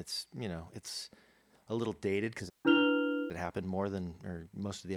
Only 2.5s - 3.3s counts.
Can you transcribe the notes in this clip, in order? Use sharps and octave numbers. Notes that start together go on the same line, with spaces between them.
D4 E4 B4 F6 F7 G7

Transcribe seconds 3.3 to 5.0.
it happened more than or most of the